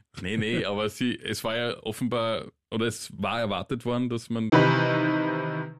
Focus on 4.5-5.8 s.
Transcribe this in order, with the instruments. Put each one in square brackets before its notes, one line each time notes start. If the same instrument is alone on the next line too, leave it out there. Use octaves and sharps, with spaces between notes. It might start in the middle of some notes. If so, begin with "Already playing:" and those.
[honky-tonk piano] C3 D#3 E3 D#4 B4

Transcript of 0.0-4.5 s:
Nee, nee, aber sie, es war ja offenbar, oder es war erwartet worden, dass man